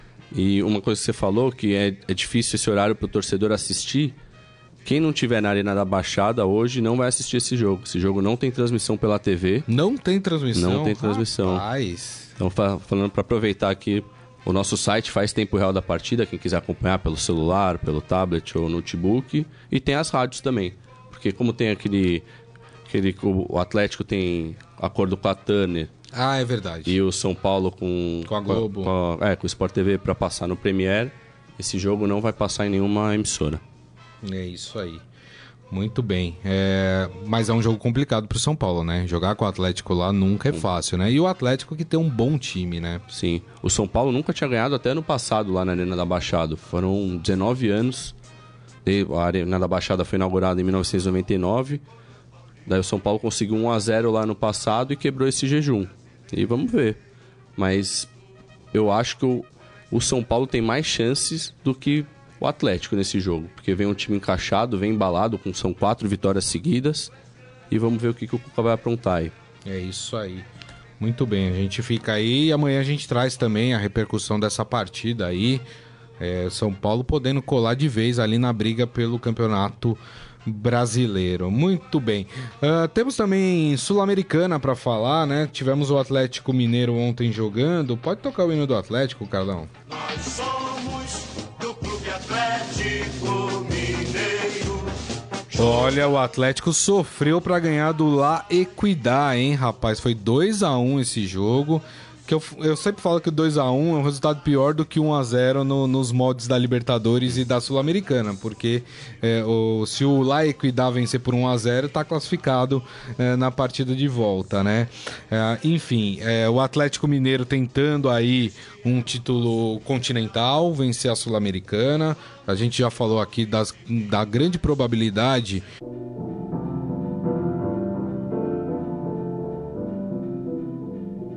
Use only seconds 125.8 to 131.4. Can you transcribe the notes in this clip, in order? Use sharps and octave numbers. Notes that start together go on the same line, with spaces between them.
B2 B3 D4 F4
C2 C3 F3 A3
D2 C3 F3 C4
G2 D3 F3 B3
F2 C3 E3 B3 F4
A2 G3 D4 F4
E2 C3 G3 D4
F2 D3 A3 C4 F4
D3 F3 B3
C3 F3 A3
D2 D3 A3
A2 G3 B3 D4
C3 F3 C4 F4
C3 E3 B3 E4
G2 F3 A3
B2 G3 D4 F4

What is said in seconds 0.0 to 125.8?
E uma coisa que você falou, que é, é difícil esse horário para o torcedor assistir, quem não tiver na Arena da Baixada hoje não vai assistir esse jogo. Esse jogo não tem transmissão pela TV. Não tem transmissão? Não tem transmissão. Rapaz. Então, falando para aproveitar aqui, o nosso site faz tempo real da partida, quem quiser acompanhar pelo celular, pelo tablet ou notebook. E tem as rádios também. Porque como tem aquele... aquele o Atlético tem acordo com a Turner, ah, é verdade. E o São Paulo com, com a Globo. Com a, é, com o Sport TV para passar no Premiere. Esse jogo não vai passar em nenhuma emissora. É isso aí. Muito bem. É... Mas é um jogo complicado pro São Paulo, né? Jogar com o Atlético lá nunca é fácil, né? E o Atlético que tem um bom time, né? Sim. O São Paulo nunca tinha ganhado até no passado lá na Arena da Baixada. Foram 19 anos. A Arena da Baixada foi inaugurada em 1999. Daí o São Paulo conseguiu 1 a 0 lá no passado e quebrou esse jejum. E vamos ver. Mas eu acho que o, o São Paulo tem mais chances do que o Atlético nesse jogo, porque vem um time encaixado, vem embalado, com são quatro vitórias seguidas. E vamos ver o que, que o Cuca vai aprontar aí. É isso aí. Muito bem, a gente fica aí e amanhã a gente traz também a repercussão dessa partida aí. É, São Paulo podendo colar de vez ali na briga pelo campeonato brasileiro. Muito bem. Uh, temos também Sul-Americana para falar, né? Tivemos o Atlético Mineiro ontem jogando. Pode tocar o hino do Atlético, Carlão? Nós somos Atlético Mineiro. Olha, o Atlético sofreu para ganhar do La Equidad, hein, rapaz? Foi 2 a 1 esse jogo que eu, eu sempre falo que o 2x1 é um resultado pior do que 1x0 no, nos moldes da Libertadores e da Sul-Americana, porque é, o, se o La Equidad vencer por 1x0, está classificado é, na partida de volta, né? É, enfim, é, o Atlético Mineiro tentando aí um título continental, vencer a Sul-Americana. A gente já falou aqui das, da grande probabilidade